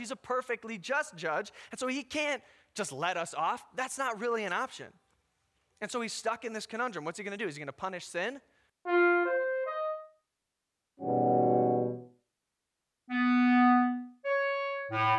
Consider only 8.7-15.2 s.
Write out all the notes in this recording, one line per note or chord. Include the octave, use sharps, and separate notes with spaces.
F4
C5
D#5
G#2 B2 E3 G3 C#4 F#4
B3
C#5
A2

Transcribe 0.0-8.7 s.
He's a perfectly just judge. And so, He can't just let us off. That's not really an option. And so, He's stuck in this conundrum. What's He going to do? Is He going to punish sin?